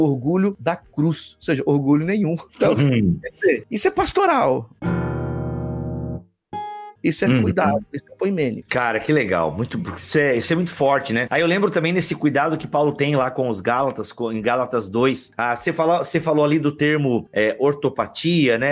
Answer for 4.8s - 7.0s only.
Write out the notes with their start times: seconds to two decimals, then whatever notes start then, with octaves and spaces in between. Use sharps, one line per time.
4.82 D#2 B2 F3 D#4
6.53 G#4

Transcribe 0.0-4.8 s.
o orgulho da cruz. Ou seja, orgulho nenhum. Então, uhum. isso é pastoral.